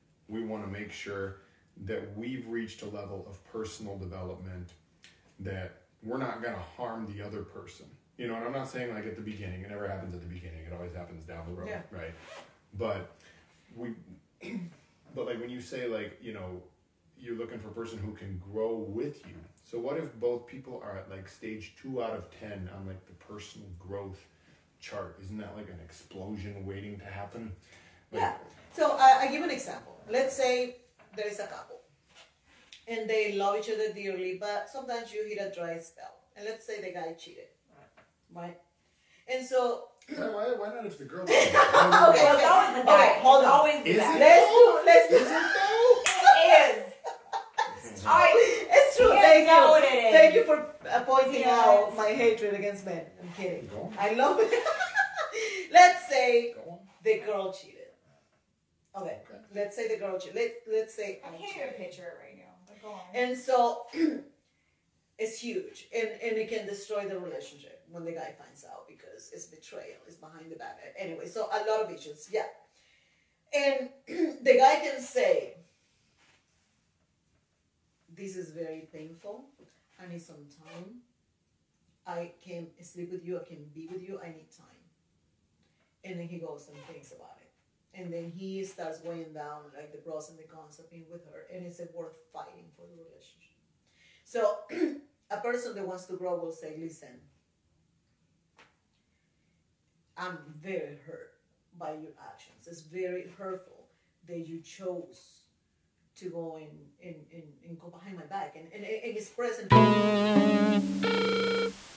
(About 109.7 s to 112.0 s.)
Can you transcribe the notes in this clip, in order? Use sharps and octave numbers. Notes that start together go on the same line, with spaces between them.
B2 G#3 A3 B5
G3 C#4 D4
A4 A#4